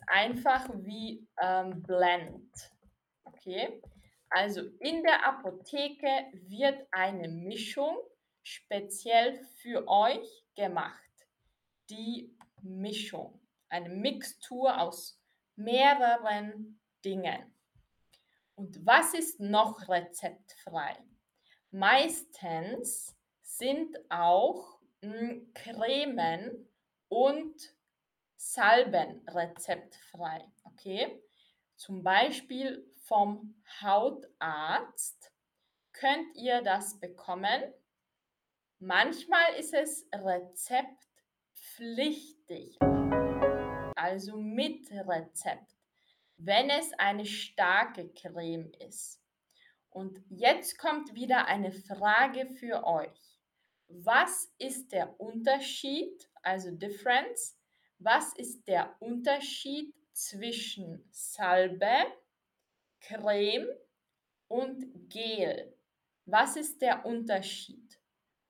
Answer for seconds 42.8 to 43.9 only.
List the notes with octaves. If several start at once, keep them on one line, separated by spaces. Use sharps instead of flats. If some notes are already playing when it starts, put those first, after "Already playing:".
G#1 F#2 C#3 G#3 C#5 F#5
B4 D#5
G#4 C#5